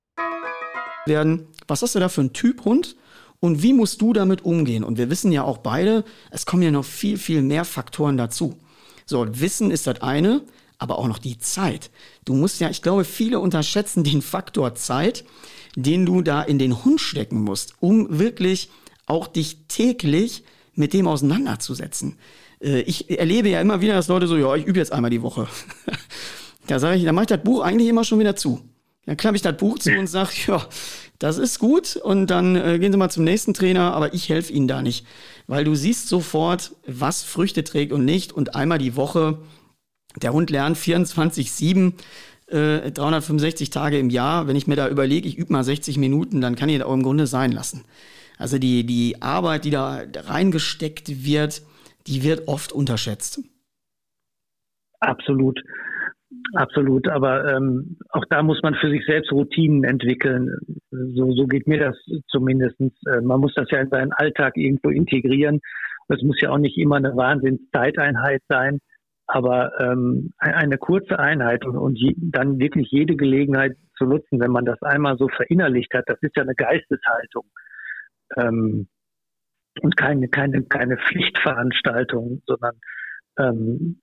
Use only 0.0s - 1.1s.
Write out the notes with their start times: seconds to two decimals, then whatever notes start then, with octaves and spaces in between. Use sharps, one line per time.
0.17 E4 D#5 C#6
0.31 D#6
0.43 B4 G#5 D6
0.61 D#5
0.74 D#5 F5 B5 C6
0.86 E5